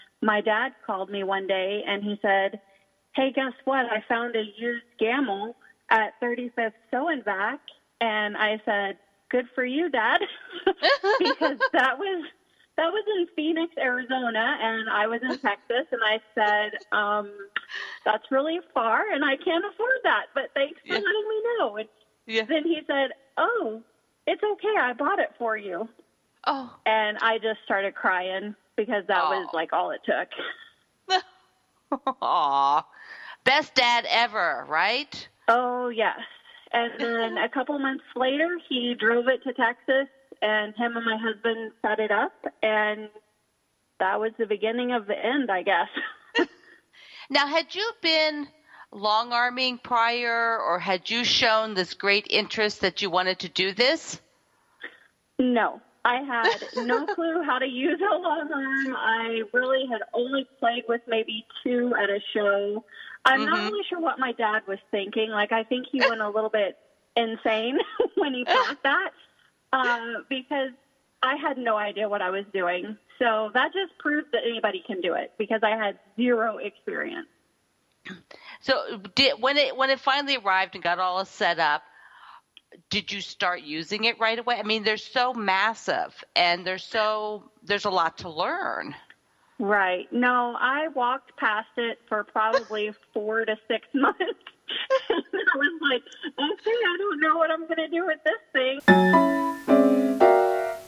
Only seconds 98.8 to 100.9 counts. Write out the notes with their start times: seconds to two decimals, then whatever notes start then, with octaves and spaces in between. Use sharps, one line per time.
98.88 F#3 G#5 A6
99.13 C#4 E4 B5
99.67 G#3 C4 C#4 D5 E5
100.20 F#4 A#4 D5 E5 F5 G5